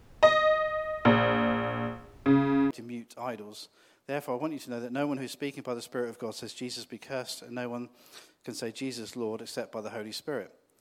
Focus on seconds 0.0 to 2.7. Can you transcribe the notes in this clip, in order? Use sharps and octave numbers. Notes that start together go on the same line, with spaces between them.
D#5
A#1
C#3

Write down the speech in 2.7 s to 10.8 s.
to mute idols. Therefore, I want you to know that no one who's speaking by the Spirit of God says, Jesus be cursed, and no one can say, Jesus, Lord, except by the Holy Spirit.